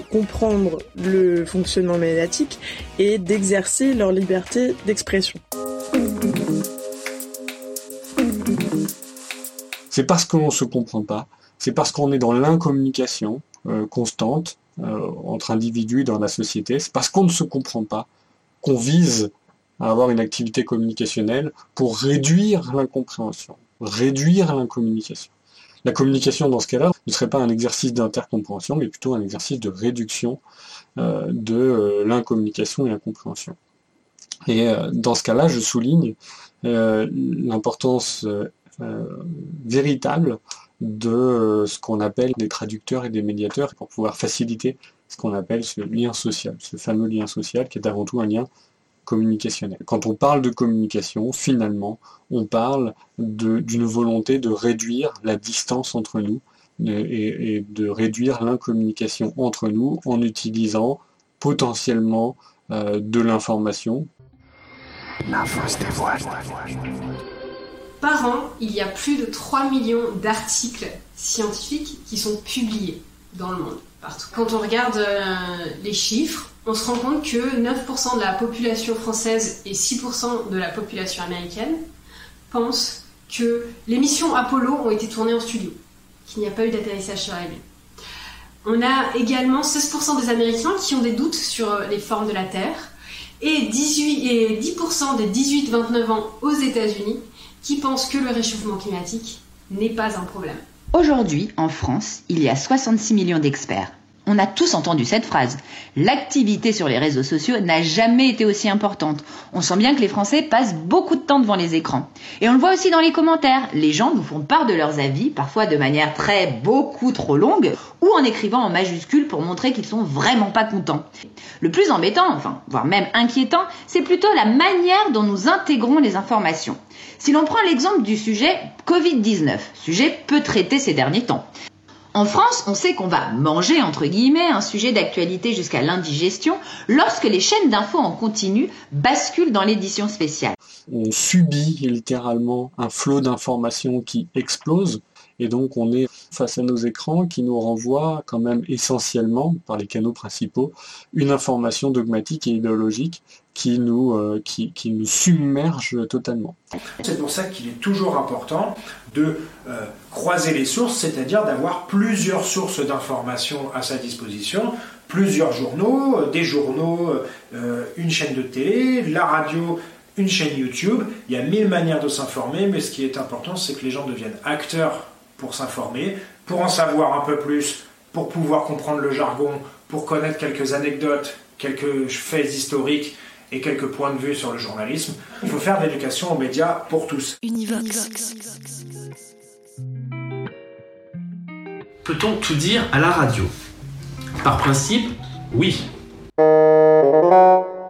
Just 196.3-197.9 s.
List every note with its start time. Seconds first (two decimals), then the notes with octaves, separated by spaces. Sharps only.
196.38 D#3
197.02 C#3
197.13 D#3
197.22 F3
197.31 F#3